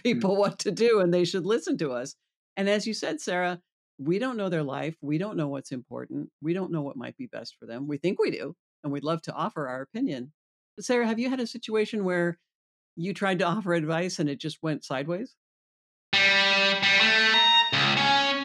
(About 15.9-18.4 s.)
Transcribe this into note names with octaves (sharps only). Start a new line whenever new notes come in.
G3
G3
A3
A#5
C#2
C#4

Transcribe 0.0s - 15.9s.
people what to do and they should listen to us. And as you said, Sarah, we don't know their life. We don't know what's important. We don't know what might be best for them. We think we do, and we'd love to offer our opinion. But Sarah, have you had a situation where you tried to offer advice and it just went sideways?